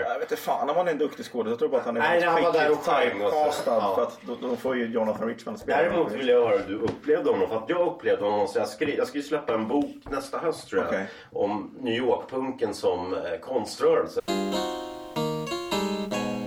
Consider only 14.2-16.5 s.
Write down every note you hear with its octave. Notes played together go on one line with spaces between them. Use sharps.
G2 F4 G#4
C4 D#4 F4 F#4
D#3 A#3
F4 C#5
G3 G#3 D#4 G#4 A4
G#2 B2 C#5 G#5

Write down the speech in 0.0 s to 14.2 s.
Jag vet inte fan om han är en duktig skådis. Jag tror bara att han är Nej, han var där och typecastad. Ja. För att då, då får ju Jonathan Richman spela. Däremot vill jag höra hur du upplevde honom. För att jag upplevde honom så jag skrev, jag ska ju släppa en bok nästa höst tror jag. Okej. Om New York-punken som eh, konströrelse.